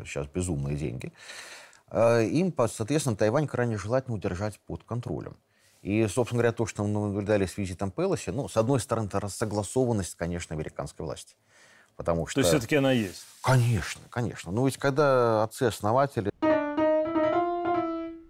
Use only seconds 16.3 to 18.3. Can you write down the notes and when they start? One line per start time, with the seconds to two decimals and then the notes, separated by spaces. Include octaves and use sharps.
16.42 D#4
16.50 D4
16.77 D#4
17.05 E4
17.15 D#4
17.23 E4
17.33 F4
17.65 F4
17.74 E4